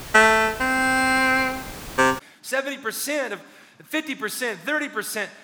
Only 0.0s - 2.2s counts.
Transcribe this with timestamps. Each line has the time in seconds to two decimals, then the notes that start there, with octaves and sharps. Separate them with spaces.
0.15 A3
0.61 C4
1.98 C3